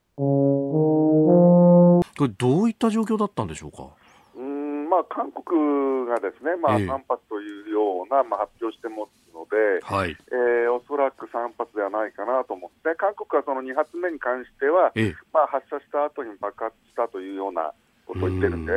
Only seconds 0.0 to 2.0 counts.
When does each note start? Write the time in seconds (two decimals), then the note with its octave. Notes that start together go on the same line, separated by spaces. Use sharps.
0.19 C#3
0.72 D#3
1.26 F3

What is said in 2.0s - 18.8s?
これ、どういった状況だったんでしょうか？まあ、韓国がですね、まあ、3発というような、まあ、発表してますので、はい。えー、おそらく3発ではないかなと思って、韓国はその2発目に関しては、まあ、発射した後に爆発したというようなことを言ってるんで、ん。